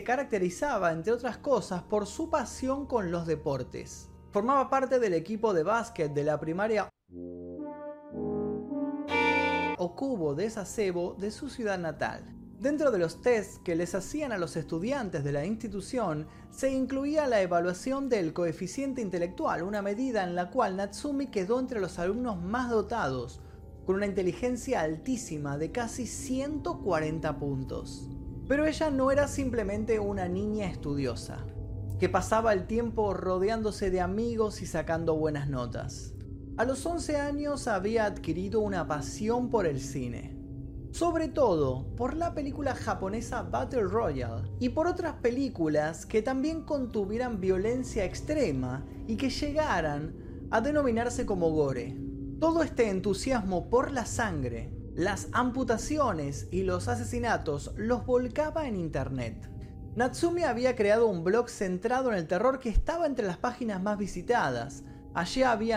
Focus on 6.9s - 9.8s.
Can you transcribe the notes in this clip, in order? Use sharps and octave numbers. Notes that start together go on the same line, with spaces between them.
F2
D4
E2 D#3 G#3
C#4 D4
F2 D4 A#4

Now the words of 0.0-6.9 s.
caracterizaba, entre otras cosas, por su pasión con los deportes. Formaba parte del equipo de básquet de la primaria